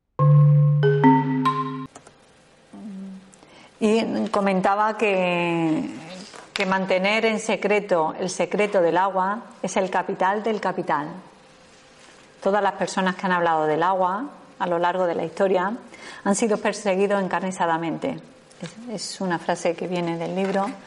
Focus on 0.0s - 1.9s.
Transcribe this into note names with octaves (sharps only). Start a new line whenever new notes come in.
D3
G#4
C4
C6